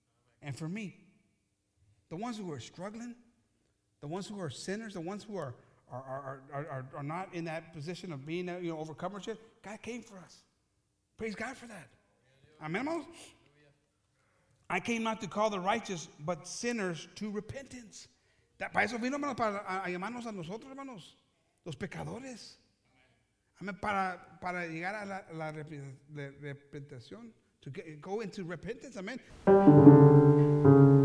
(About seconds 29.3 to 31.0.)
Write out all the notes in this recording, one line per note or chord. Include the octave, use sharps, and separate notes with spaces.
G3
D3
C#3
D3
C#3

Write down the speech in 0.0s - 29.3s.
and for me. The ones who are struggling, the ones who are sinners, the ones who are, are, are, are, are, are not in that position of being, you know, overcomers yet, God came for us. Praise God for that. Amen, hermanos? I came not to call the righteous, but sinners to repentance. Para eso vino, para llamarnos a nosotros, hermanos, los pecadores. Amén. Para, para llegar a la, la repentación. To get, go into repentance. Amen.